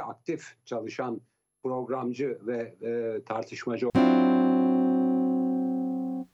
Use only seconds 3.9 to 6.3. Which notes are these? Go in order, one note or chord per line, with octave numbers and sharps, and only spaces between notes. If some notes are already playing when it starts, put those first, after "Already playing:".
F#3 C4 D4 E4 F4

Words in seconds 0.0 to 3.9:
aktif çalışan programcı ve e, tartışmacı